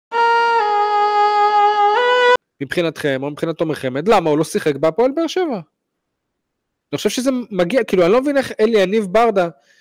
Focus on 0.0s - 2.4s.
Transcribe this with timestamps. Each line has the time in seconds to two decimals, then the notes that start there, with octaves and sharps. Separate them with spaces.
0.13 A#4
0.60 G#4
1.97 B4